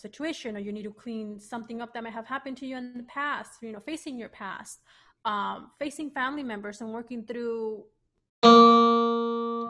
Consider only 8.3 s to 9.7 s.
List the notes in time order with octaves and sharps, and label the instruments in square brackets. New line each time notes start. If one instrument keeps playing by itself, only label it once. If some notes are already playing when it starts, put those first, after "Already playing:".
[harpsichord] A#3